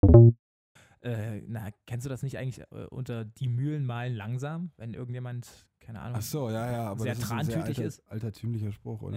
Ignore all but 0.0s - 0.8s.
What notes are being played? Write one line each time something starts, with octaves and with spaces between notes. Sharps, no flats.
G2
E2
A#2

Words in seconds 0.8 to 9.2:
Äh, na, kennst du das nicht eigentlich äh, unter die Mühlen malen langsam, wenn irgendjemand, keine Ahnung. Ach so, ja, ja, aber Sehr das ist ein sehr alter, ist. altertümlicher Spruch, oder?